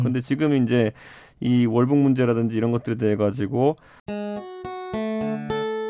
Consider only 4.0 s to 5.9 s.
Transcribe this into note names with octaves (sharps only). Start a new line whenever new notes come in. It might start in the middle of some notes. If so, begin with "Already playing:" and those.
G#3
F#4
F#4
A3
D3
A4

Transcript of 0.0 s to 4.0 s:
근데 지금 이제 이 월북 문제라든지 이런 것들에 대해 가지고